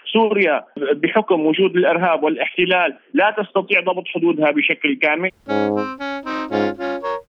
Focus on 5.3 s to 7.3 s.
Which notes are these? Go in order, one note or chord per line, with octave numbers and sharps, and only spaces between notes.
G#2 C#4
C4
C#4
C4 D#4
G#2 C#4 F4
C#4 F4
A#4 C#5